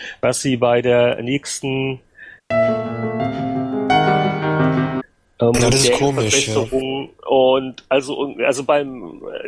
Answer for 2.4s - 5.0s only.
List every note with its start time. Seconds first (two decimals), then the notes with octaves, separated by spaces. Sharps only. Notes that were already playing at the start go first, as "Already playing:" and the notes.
2.50 A#2 E5
2.68 A3
2.85 A#2
3.03 A3
3.20 C3 F5
3.38 C3
3.55 C3
3.72 G#3
3.90 D#3 F#5
4.07 G3
4.25 G3
4.42 D#3
4.59 C3
4.77 C3